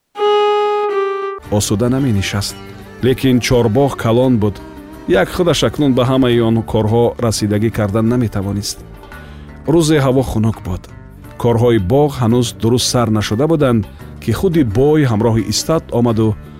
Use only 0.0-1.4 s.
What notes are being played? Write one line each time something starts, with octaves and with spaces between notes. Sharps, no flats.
G#4
G4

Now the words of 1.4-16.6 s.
осуда наменишаст. Лекин чорбоғ калон буд. Як худаш акнун ба ҳамаи он корҳо расидагӣ кардан наметавонист. Рӯзе ҳаво хунук буд. Корҳои боғ ҳанӯз дуруст сар нашуда буданд ки худи бой ҳамроҳи истат омаду